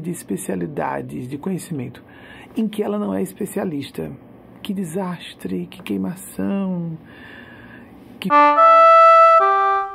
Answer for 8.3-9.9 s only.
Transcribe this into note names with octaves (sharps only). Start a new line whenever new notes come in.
D4
E5
G4